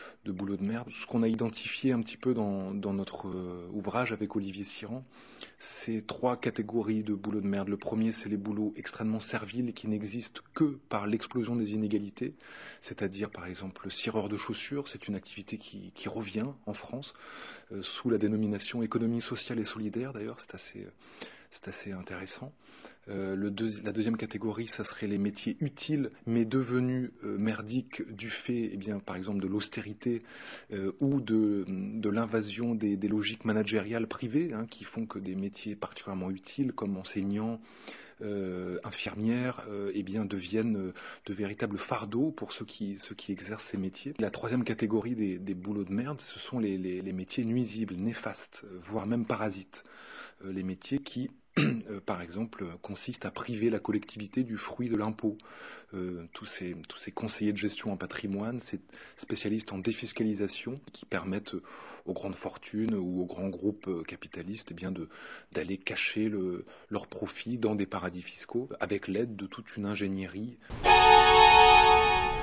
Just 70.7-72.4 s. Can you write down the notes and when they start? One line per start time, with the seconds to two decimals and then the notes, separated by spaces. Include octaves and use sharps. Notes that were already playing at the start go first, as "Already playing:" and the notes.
70.85 F#4 A4 G#5 A#5 D#6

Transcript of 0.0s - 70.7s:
de boulot de merde. Ce qu'on a identifié un petit peu dans, dans notre euh, ouvrage avec Olivier Siran, c'est trois catégories de boulot de merde. Le premier, c'est les boulots extrêmement serviles qui n'existent que par l'explosion des inégalités. C'est-à-dire, par exemple, le cireur de chaussures, c'est une activité qui, qui revient en France, euh, sous la dénomination économie sociale et solidaire d'ailleurs, c'est assez, c'est assez intéressant. Euh, le la deuxième catégorie, ça serait les métiers utiles, mais devenus euh, merdiques du fait, eh bien, par exemple, de l'austérité euh, ou de, de l'invasion des, des logiques managériales privées, hein, qui font que des métiers particulièrement utiles, comme enseignants, euh, infirmières, euh, eh bien, deviennent euh, de véritables fardeaux pour ceux qui, exercent ces métiers. La troisième catégorie des, des boulots de merde, ce sont les, métiers nuisibles, néfastes, voire même parasites. Les métiers qui par exemple, euh, consiste à priver la collectivité du fruit de l'impôt. Euh, tous, ces, tous ces conseillers de gestion en patrimoine, ces spécialistes en défiscalisation qui permettent euh, aux grandes fortunes ou aux grands groupes euh, capitalistes eh bien de d'aller cacher le, leurs profits dans des paradis fiscaux avec l'aide de toute une ingénierie